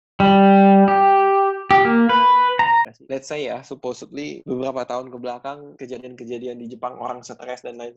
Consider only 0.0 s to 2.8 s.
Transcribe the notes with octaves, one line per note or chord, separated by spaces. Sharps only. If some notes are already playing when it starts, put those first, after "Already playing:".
G3
G4
G4
A#3
B4
A#5